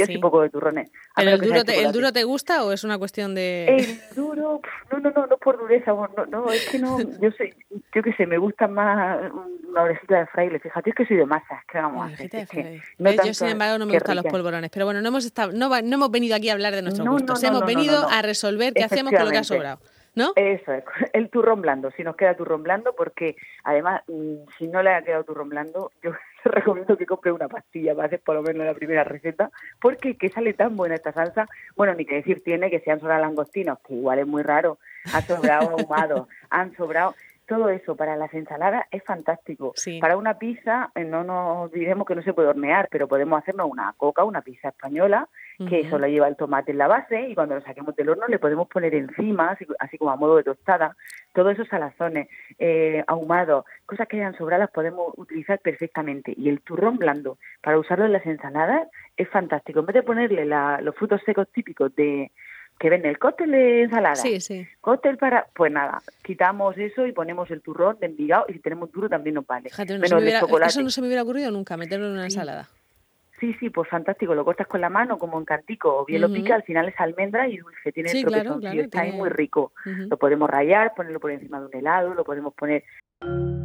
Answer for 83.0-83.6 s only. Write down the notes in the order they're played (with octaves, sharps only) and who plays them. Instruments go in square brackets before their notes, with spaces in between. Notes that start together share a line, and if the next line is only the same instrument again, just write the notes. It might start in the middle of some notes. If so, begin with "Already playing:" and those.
[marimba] D#2 C#3 F3 F4